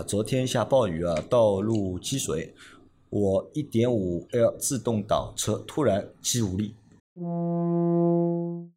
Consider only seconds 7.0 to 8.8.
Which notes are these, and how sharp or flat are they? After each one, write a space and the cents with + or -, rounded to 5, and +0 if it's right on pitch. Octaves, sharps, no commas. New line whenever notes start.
F3 -40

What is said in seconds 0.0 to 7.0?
昨天下暴雨啊，道路积水，我一点五 L 自动挡车突然肌无力，